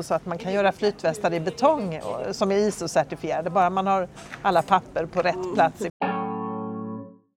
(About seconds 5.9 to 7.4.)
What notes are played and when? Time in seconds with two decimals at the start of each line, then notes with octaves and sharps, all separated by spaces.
6.01 A2 F#3 C#4 A4 C#5 G5